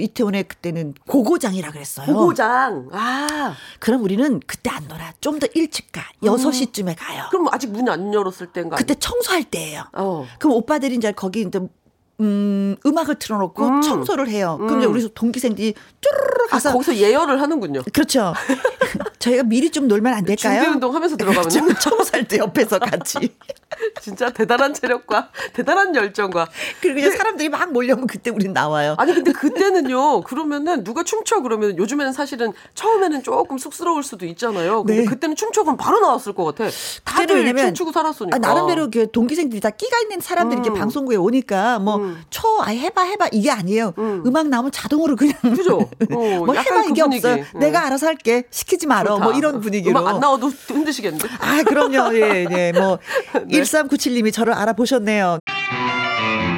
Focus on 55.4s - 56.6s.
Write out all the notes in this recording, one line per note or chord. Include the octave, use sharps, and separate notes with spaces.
G4
B2
F5
D5
A2
F2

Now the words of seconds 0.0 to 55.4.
이태원에 그때는 고고장이라 그랬어요. 고고장. 아. 그럼 우리는 그때 안 놀아. 좀 더 일찍 가. 6시쯤에 가요. 그럼 아직 문 안 열었을 때인가? 그때 청소할 때예요. 어. 그럼 오빠 들이 이제 거기 이제 음, 음악을 틀어놓고 음. 청소를 해요. 그럼 음. 이제 우리 동기생들이 쭈르르 아, 가서 아, 거기서 예열을 하는군요. 그렇죠. 저희가 미리 좀 놀면 안 될까요? 준비 운동 하면서 들어가면요. 그렇죠. 청소할 때 옆에서 같이. 진짜 대단한 체력과 대단한 열정과 그리고 이제 사람들이 막 몰려오면 그때 우린 나와요. 아니 근데 그때는요. 그러면은 누가 춤춰 그러면 요즘에는 사실은 처음에는 조금 쑥스러울 수도 있잖아요. 근데 네. 그때는 춤춰 그럼 바로 나왔을 것 같아. 다들 춤추고 살았으니까. 아, 나름대로 그 동기생들이 다 끼가 있는 사람들이 음. 이렇게 방송국에 오니까 뭐 음. 쳐, 아 해봐 해봐 이게 아니에요. 음. 악 나오면 자동으로 그냥 그죠. 어, 뭐 해봐 그 이게 분위기. 없어요. 음. 내가 알아서 할게. 시키지 말어. 뭐 이런 분위기로. 음악 안 나와도 흔드시겠는데. 아 그럼요. 예, 예. 뭐 네. 1397님이 저를 알아보셨네요.